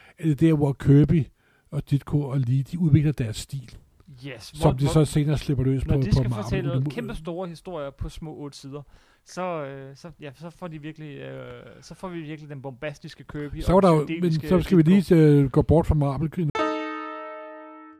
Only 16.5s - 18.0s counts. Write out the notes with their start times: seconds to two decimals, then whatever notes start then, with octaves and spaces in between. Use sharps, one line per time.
16.55 D#4 A4